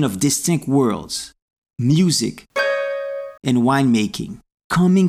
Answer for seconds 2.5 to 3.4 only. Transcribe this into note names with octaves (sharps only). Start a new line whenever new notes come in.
C#5 D#5 G6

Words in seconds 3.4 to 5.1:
and winemaking, coming